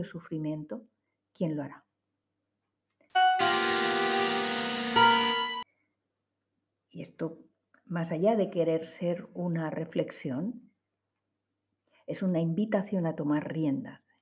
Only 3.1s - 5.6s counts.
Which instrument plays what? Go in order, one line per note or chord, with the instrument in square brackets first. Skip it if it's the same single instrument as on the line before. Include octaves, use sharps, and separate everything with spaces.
[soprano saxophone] F#5
[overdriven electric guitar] A#3 B3 [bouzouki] F4 [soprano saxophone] G4
[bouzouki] A#4 [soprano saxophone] B5